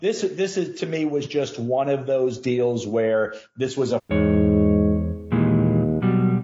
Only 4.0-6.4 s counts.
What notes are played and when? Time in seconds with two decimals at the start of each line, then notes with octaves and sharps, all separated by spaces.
4.11 E2 G#2 C#5
5.32 D#2 A#2 E3 G#3
6.02 B2 F#3 G3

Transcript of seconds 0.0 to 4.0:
This, this is, to me was just one of those deals where this was a